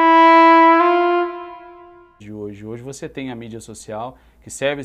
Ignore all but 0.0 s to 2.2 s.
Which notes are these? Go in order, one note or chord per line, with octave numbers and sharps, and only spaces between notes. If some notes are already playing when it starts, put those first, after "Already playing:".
Already playing: E4
F4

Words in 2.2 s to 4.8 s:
de hoje. Hoje você tem a mídia social que serve